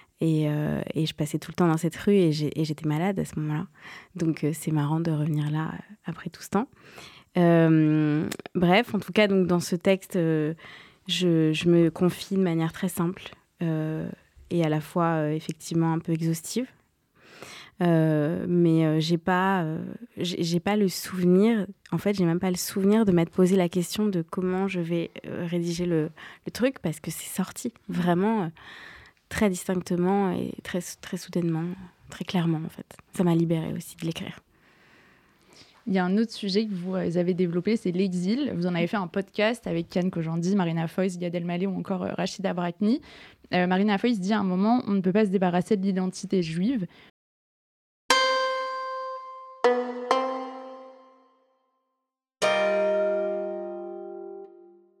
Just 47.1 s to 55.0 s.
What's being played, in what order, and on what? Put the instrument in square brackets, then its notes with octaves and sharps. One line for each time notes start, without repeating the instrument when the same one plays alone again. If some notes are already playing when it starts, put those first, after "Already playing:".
[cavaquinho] C5
[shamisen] B3
C4
[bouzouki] G3 F4 A#4 D#5